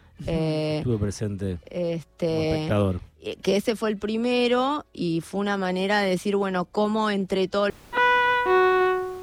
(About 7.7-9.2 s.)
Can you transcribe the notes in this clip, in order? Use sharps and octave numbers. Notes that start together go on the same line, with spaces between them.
B4
F#4